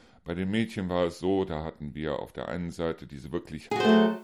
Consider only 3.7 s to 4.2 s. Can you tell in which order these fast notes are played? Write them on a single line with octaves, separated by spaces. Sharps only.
G#4 F#4 C5 A3 F#3